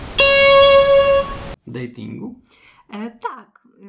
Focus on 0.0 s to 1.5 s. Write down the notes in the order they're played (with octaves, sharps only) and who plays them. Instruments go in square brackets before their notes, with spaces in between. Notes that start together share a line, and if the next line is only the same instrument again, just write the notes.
[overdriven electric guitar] C#5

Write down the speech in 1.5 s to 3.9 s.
datingu? tak.